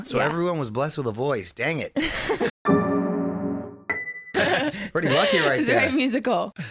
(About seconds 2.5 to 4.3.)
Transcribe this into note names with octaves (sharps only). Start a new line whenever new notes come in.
A#1 F#2 G#3 D6 A6
B6